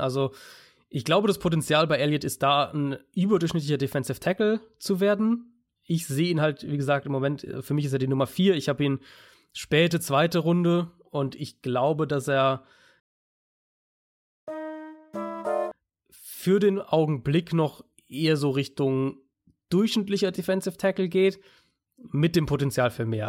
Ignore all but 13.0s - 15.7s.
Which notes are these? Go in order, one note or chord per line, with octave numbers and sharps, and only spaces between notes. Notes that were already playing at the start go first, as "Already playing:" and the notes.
D#4 D#5
G#3 E4 D5 E5
F4 A4 D5 D#5 F5 F#5 A#5